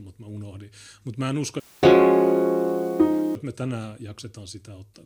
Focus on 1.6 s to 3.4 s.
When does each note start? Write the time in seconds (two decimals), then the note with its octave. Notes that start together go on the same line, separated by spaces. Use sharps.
1.83 F3 G#3 C#4 F#4
2.99 D#4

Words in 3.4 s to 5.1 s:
että me tänään jaksetaan sitä ottaa,